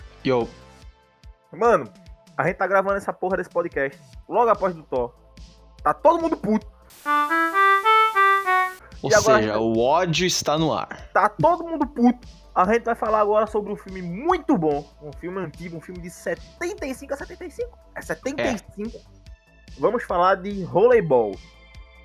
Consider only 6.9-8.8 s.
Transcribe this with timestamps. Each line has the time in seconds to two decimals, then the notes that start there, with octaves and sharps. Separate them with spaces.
7.07 D4
7.30 E4
7.53 G4
7.85 A4
8.15 G4
8.46 F#4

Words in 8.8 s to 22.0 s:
ou agora- seja, o ódio está no ar. Tá todo mundo puto. A gente vai falar agora sobre um filme muito bom. Um filme antigo, um filme de 75 a 75? É 75. Vamos falar de Rollerball.